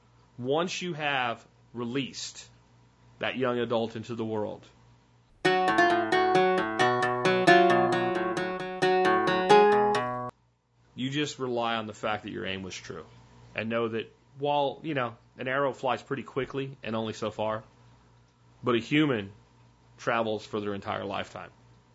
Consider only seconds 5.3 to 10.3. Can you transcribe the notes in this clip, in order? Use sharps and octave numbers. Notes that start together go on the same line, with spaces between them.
F#3 F#4
A2
F4
A2
A2 F#4
F#3
A2
B2 F#4
B2
F#3
F#3 F4
B2
F#3
A2
F#3
F#3
F#3 F#4
A2
F#3
G#3 G#4
B2
B2